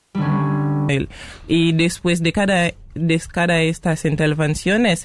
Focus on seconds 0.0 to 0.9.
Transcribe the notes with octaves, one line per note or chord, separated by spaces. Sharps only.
D3 G3 C#4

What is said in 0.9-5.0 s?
el... Y después de cada, de cada estas intervenciones,